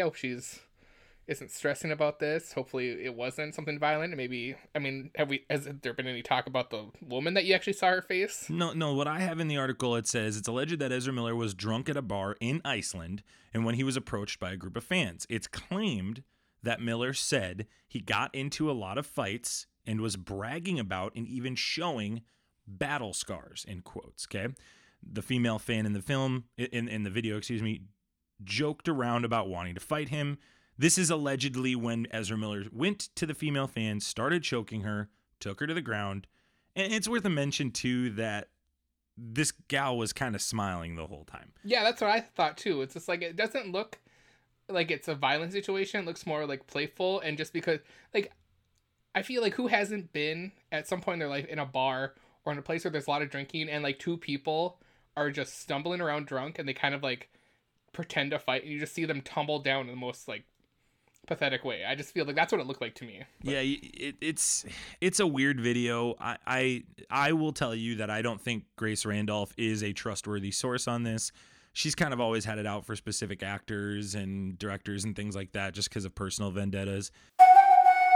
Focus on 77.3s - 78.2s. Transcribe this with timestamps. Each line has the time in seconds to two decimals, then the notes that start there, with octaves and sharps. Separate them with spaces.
77.39 F#5
77.55 G5
77.70 F#5
77.85 F#5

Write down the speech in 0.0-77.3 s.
I hope she's isn't stressing about this. Hopefully, it wasn't something violent. Maybe I mean, have we? Has there been any talk about the woman that you actually saw her face? No, no. What I have in the article it says it's alleged that Ezra Miller was drunk at a bar in Iceland, and when he was approached by a group of fans, it's claimed that Miller said he got into a lot of fights and was bragging about and even showing battle scars in quotes. Okay, the female fan in the film in in the video, excuse me, joked around about wanting to fight him. This is allegedly when Ezra Miller went to the female fan, started choking her, took her to the ground. And it's worth a mention too that this gal was kind of smiling the whole time. Yeah, that's what I thought too. It's just like it doesn't look like it's a violent situation. It looks more like playful and just because like I feel like who hasn't been at some point in their life in a bar or in a place where there's a lot of drinking and like two people are just stumbling around drunk and they kind of like pretend to fight and you just see them tumble down in the most like pathetic way. I just feel like that's what it looked like to me. But. Yeah, it, it's it's a weird video. I, I I will tell you that I don't think Grace Randolph is a trustworthy source on this. She's kind of always had it out for specific actors and directors and things like that, just because of personal vendettas.